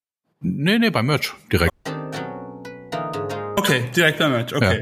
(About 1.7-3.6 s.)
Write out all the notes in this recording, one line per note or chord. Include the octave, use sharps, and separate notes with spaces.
D#3 C4 D4 G4 A4
B2 F#3 C#4 F#4 A4 G5
B4
D3 E3 A#3 D#4 F4
G#2 D3
G#3 D#4 F4 C5 C#5 D#5